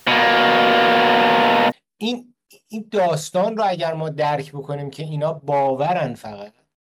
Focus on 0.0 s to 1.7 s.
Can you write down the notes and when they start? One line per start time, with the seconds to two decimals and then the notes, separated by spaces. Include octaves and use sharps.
0.08 B2 A#3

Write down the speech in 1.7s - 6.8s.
این این داستان رو اگر ما درک بکنیم که اینا باورن فقط